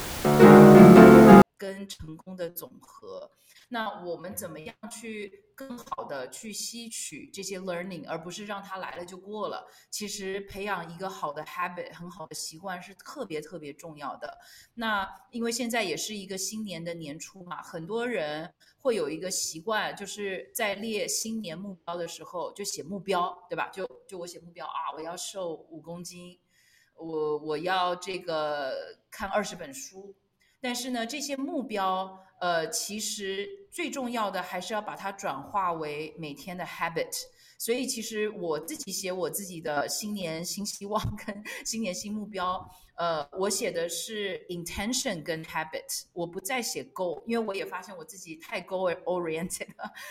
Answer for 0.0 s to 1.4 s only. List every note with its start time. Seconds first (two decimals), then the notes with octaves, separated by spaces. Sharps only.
0.25 D2
0.39 D3 D#3 G#3 E4 F#4 A#4
0.75 F3 F#3 A3 E4
0.96 D2 C4 E4 F4 A4
1.12 E4
1.26 F3 G3 F5 G#5 D#6